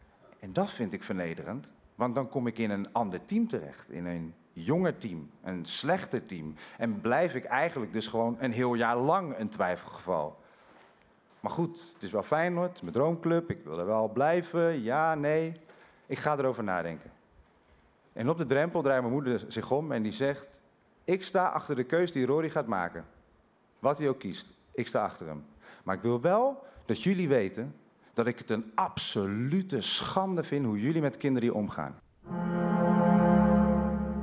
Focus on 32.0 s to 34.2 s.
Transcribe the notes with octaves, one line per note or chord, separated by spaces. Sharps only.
C#2 F3 G#3 A3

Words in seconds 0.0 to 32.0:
En dat vind ik vernederend, want dan kom ik in een ander team terecht. In een jonger team, een slechter team. En blijf ik eigenlijk dus gewoon een heel jaar lang een twijfelgeval. Maar goed, het is wel Feyenoord, mijn droomclub, ik wil er wel blijven, ja, nee. Ik ga erover nadenken. En op de drempel draait mijn moeder zich om en die zegt... Ik sta achter de keus die Rory gaat maken. Wat hij ook kiest. Ik sta achter hem. Maar ik wil wel dat jullie weten dat ik het een absolute schande vind hoe jullie met kinderen hier omgaan.